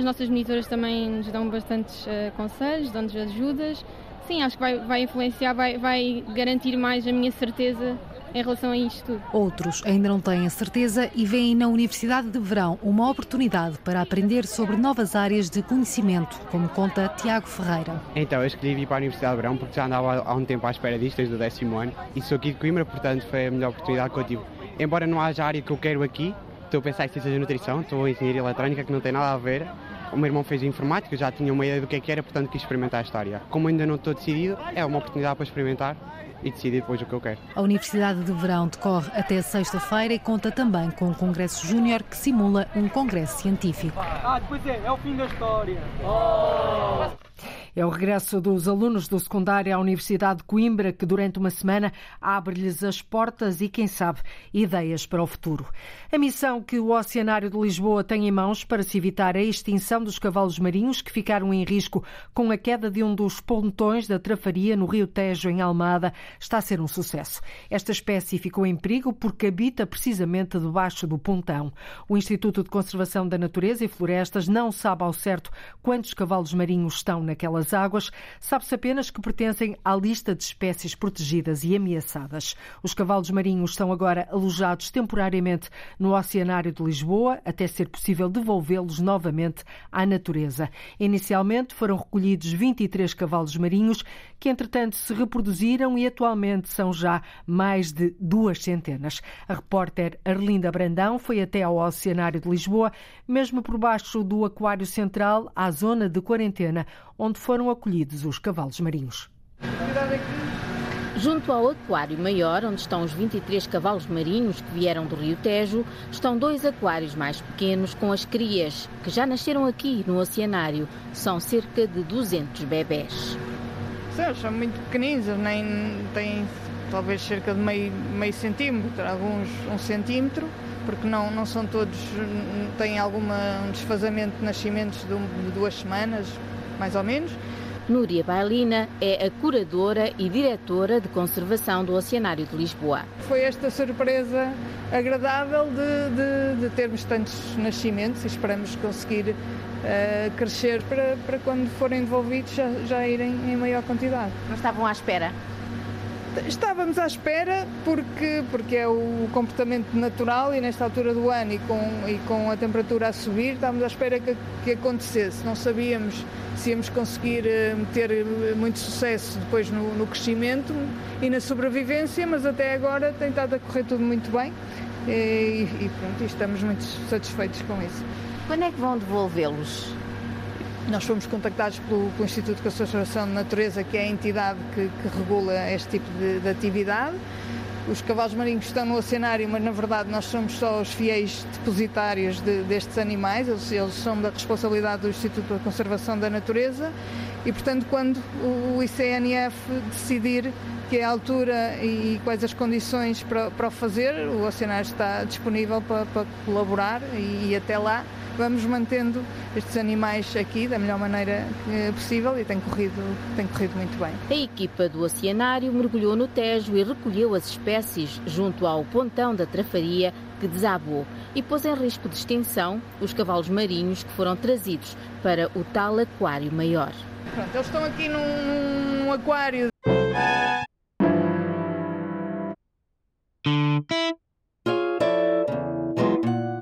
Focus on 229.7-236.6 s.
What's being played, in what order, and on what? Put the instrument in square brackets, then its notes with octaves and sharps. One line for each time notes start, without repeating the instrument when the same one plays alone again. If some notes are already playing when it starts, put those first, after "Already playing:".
[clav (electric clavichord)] C2 F#3 E4 [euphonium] A4 [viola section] C5
[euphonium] C#2 [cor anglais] B3 [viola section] G#5 A5
[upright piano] G2 E3 F3 E4
[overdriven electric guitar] D3
E4
[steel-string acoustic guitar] F4 G#4 C#5 F5
F3 E4 A4 C#5 D5 E5
E2 C#3
E3 F#3 G#3 B3 F4
A#2 F#5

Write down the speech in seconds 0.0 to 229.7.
nossas monitoras também nos dão bastantes uh, conselhos, dão-nos ajudas. Sim, acho que vai, vai influenciar, vai, vai garantir mais a minha certeza em relação a isto tudo. Outros ainda não têm a certeza e veem na Universidade de Verão uma oportunidade para aprender sobre novas áreas de conhecimento, como conta Tiago Ferreira. Então, eu escolhi vir para a Universidade de Verão porque já andava há um tempo à espera disto, desde o décimo ano, e sou aqui de Coimbra, portanto foi a melhor oportunidade que eu tive. Embora não haja área que eu quero aqui, estou a pensar em ciências de nutrição, estou em engenharia eletrónica, que não tem nada a ver, o meu irmão fez informática, já tinha uma ideia do que, é que era, portanto quis experimentar esta área. Como ainda não estou decidido, é uma oportunidade para experimentar e decidir depois o que eu quero. A Universidade de Verão decorre até sexta-feira e conta também com um congresso júnior que simula um congresso científico. Ah, depois é, é o fim da história. Oh! É o regresso dos alunos do secundário à Universidade de Coimbra, que durante uma semana abre-lhes as portas e, quem sabe, ideias para o futuro. A missão que o Oceanário de Lisboa tem em mãos para se evitar a extinção dos cavalos marinhos que ficaram em risco com a queda de um dos pontões da Trafaria no Rio Tejo, em Almada, está a ser um sucesso. Esta espécie ficou em perigo porque habita precisamente debaixo do pontão. O Instituto de Conservação da Natureza e Florestas não sabe ao certo quantos cavalos marinhos estão naquela pelas águas, sabe-se apenas que pertencem à lista de espécies protegidas e ameaçadas. Os cavalos marinhos estão agora alojados temporariamente no Oceanário de Lisboa, até ser possível devolvê-los novamente à natureza. Inicialmente foram recolhidos 23 cavalos marinhos, que entretanto se reproduziram e atualmente são já mais de duas centenas. A repórter Arlinda Brandão foi até ao Oceanário de Lisboa, mesmo por baixo do Aquário Central, à zona de quarentena, onde foram acolhidos os cavalos marinhos. Junto ao Aquário Maior, onde estão os 23 cavalos marinhos que vieram do Rio Tejo, estão dois aquários mais pequenos com as crias, que já nasceram aqui no Oceanário. São cerca de 200 bebés. São muito pequeninos, nem têm talvez cerca de meio, meio centímetro, alguns um centímetro, porque não, não são todos, têm algum um desfazamento de nascimentos de, um, de duas semanas, mais ou menos. Núria Bailina é a curadora e diretora de conservação do Oceanário de Lisboa. Foi esta surpresa agradável de, de, de termos tantos nascimentos e esperamos conseguir uh, crescer para, para quando forem devolvidos já, já irem em maior quantidade. Não estavam à espera? Estávamos à espera porque, porque é o comportamento natural e nesta altura do ano e com, e com a temperatura a subir, estávamos à espera que, que acontecesse. Não sabíamos se íamos conseguir eh, ter eh, muito sucesso depois no, no crescimento e na sobrevivência, mas até agora tem estado a correr tudo muito bem e, e pronto, estamos muito satisfeitos com isso. Quando é que vão devolvê-los? Nós fomos contactados pelo, pelo, Instituto de Conservação de Natureza, que é a entidade que, que regula este tipo de, de, atividade. Os cavalos marinhos estão no oceanário, mas na verdade nós somos só os fiéis depositários de, destes animais, eles, eles, são da responsabilidade do Instituto de Conservação da Natureza. E, portanto, quando o ICNF decidir que é a altura e quais as condições para, para o fazer, o oceanário está disponível para, para colaborar. E, e até lá vamos mantendo estes animais aqui da melhor maneira eh, possível e tem corrido, tem corrido muito bem. A equipa do Oceanário mergulhou no Tejo e recolheu as espécies junto ao pontão da Trafaria que desabou e pôs em risco de extinção os cavalos marinhos que foram trazidos para o tal aquário maior. Pronto, eles estão aqui num, num aquário